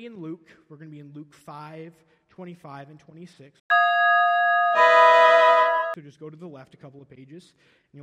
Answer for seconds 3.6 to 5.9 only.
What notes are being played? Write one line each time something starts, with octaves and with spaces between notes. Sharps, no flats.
F5 D#6 G#6
B4 D#5 E5 B5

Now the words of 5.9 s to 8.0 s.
So just go to the left a couple of pages, and